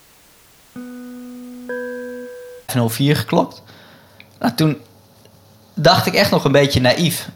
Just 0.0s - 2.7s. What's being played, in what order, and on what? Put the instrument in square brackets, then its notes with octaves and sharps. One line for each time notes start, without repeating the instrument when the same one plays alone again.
[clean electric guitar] B3
[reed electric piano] B4 G6 G#6